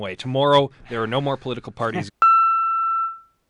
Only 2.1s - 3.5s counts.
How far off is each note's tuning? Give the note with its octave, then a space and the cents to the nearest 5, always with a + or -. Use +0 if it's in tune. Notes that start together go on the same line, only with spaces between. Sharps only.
E6 +25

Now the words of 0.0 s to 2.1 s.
way, tomorrow there are no more political parties.